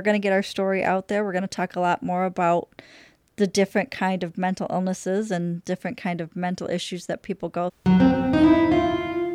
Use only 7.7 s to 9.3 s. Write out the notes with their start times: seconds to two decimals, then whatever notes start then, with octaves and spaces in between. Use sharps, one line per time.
7.86 F#3
8.00 C4
8.33 D#4
8.43 E4
8.72 F4